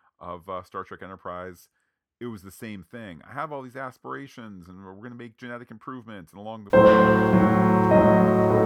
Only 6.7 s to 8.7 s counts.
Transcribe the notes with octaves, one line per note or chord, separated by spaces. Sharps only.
A2 F#3 C5
A2 F#3
A2 F#3 D#5
A2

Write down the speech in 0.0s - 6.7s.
of uh, star trek enterprise it was the same thing. I have all these aspirations and we're going to make genetic improvements and along the